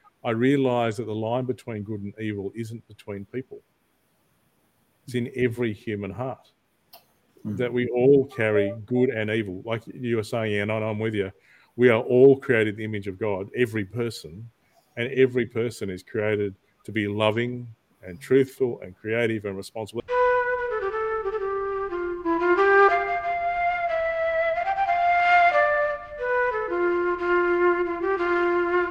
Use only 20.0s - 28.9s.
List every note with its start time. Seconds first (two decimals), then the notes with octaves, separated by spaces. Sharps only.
20.09 B4
20.58 B4
20.70 A4
20.81 G4
20.92 A4
21.24 G4
21.32 A4
21.40 G4
21.90 F4
22.24 E4
22.40 F4
22.57 G4
22.90 F5
23.07 F5
23.23 F5
23.89 E5
24.55 F5
24.65 G5
24.76 G5
24.87 F5
25.53 D5
26.19 B4
26.52 A4
26.69 F4
27.18 F4
27.85 F4
28.01 G4
28.18 F4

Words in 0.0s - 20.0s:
"I realise that the line between good and evil isn't between people; it's in every human heart." That we all carry good and evil, like you were saying, and I'm with you. We are all created the image of God, every person, and every person is created to be loving and truthful and creative and responsible.